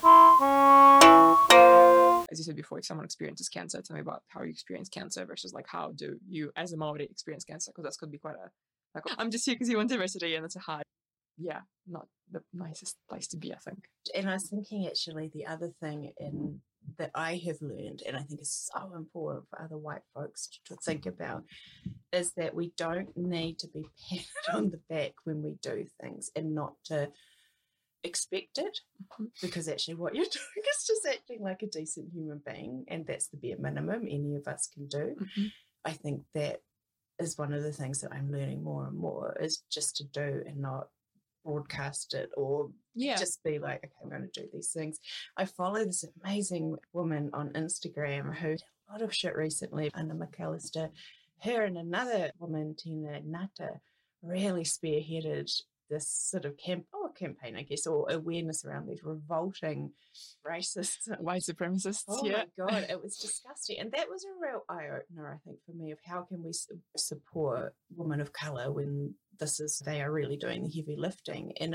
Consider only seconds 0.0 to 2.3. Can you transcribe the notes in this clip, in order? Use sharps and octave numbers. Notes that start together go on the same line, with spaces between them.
E4 C6
C#4 C#6
E3
A#3 F4 C5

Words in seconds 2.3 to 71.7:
As you said before, if someone experiences cancer, tell me about how you experience cancer versus like how do you as a Maori experience cancer? Because that's could be quite a like I'm just here because you want diversity and it's a hard yeah, not the nicest place to be, I think. And I was thinking actually the other thing in that I have learned, and I think is so important for other white folks to think about, is that we don't need to be patted on the back when we do things and not to expect it mm-hmm. because actually what you're doing is just acting like a decent human being and that's the bare minimum any of us can do. Mm-hmm. I think that is one of the things that I'm learning more and more is just to do and not broadcast it or yeah. just be like, okay, I'm going to do these things. I follow this amazing woman on Instagram who did a lot of shit recently, Anna McAllister. Her and another woman, Tina Ngata, really spearheaded this sort of camp oh, campaign, I guess, or awareness around these revolting racists, white supremacists. Oh yeah. my god, it was disgusting, and that was a real eye opener, I think, for me of how can we support women of color when this is they are really doing the heavy lifting, and